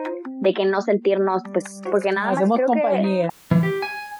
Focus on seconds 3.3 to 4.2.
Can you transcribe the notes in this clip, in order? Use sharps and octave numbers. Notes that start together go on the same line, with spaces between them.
E3
G4
G#5